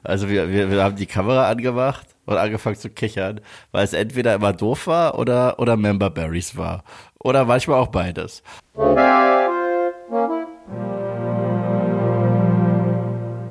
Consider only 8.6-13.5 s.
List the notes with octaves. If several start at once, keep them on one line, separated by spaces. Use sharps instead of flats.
D2 C#3 A3
C4 G4 D5 E5 F5 G#5
F4 C5
A#3 C#4
E4
A#2 F3 G3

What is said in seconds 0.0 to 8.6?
Also wir, wir, wir haben die Kamera angemacht und angefangen zu kichern, weil es entweder immer doof war oder oder Member Berries war. Oder manchmal auch beides.